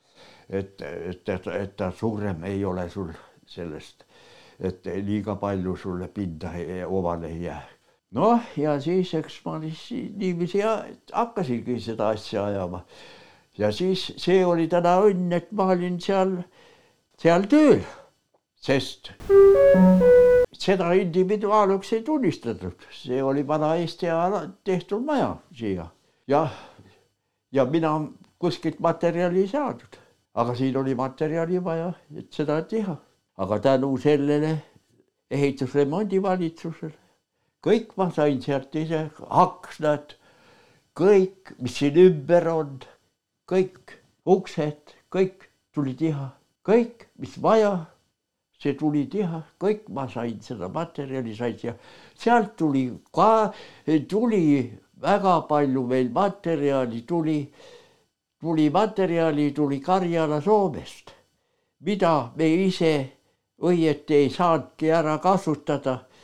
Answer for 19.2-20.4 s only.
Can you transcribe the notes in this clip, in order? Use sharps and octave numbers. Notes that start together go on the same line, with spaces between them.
G4
C#5
F#3
B4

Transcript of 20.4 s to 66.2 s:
seda individuaaluks ei tunnistatud, see oli vana Eesti ajal tehtud maja siia ja, ja mina kuskilt materjali ei saadud, aga siin oli materjali vaja, et seda teha, aga tänu sellele ehitusremondi valitsusel. kõik ma sain sealt ise, aknad, kõik, mis siin ümber on, kõik uksed, kõik tuli teha, kõik, mis vaja, see tuli teha, kõik ma sain seda materjali sain ja sealt tuli ka, tuli väga palju meil materjali, tuli, tuli materjali, tuli Karjala Soomest, mida me ise õieti ei saanudki ära kasutada,